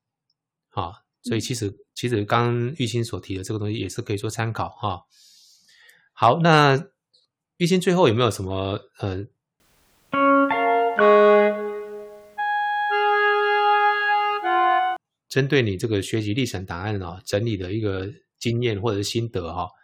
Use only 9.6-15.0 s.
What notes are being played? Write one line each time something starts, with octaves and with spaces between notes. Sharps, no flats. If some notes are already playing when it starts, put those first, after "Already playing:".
C#4 C#5
A#4 F5 A5
G#3 G#4 C#6 F#6
G#5
G#4 F6
F4 F#5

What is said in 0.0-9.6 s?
啊，所以其实其实刚玉清所提的这个东西也是可以做参考哈。好，那玉清最后有没有什么呃？